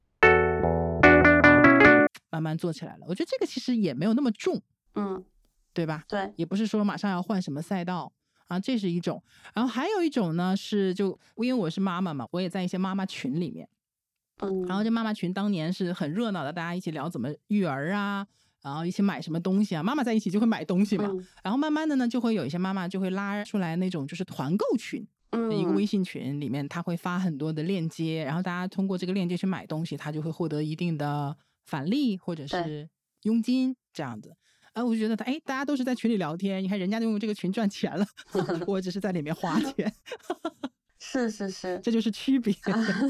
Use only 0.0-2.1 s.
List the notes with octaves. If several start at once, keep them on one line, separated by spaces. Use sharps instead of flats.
E2 F#4 A4
E2
E2 D4 F#4
D4
B2 D4
C#4 E4
G#4
A3 D4 F#4